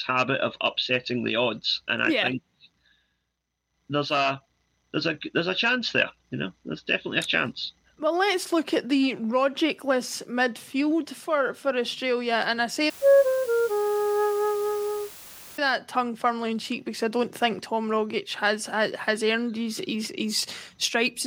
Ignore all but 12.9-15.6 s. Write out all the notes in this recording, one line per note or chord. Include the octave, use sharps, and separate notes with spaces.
C#5
C5
A#4
G#4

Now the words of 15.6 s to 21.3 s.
that tongue firmly in cheek because I don't think Tom Rogic has has earned his, his his stripes